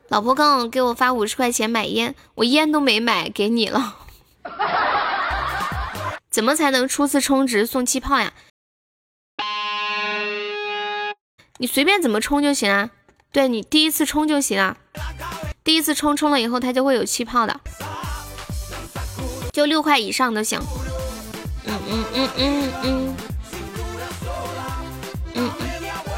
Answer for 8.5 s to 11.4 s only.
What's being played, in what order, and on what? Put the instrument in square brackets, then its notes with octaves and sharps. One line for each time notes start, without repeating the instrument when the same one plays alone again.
[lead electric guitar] G#4 C6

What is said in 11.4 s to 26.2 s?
你随便怎么充就行啊。对你第一次充就行了，第一次充充了以后它就会有气泡的，就六块以上都行。嗯嗯嗯嗯嗯，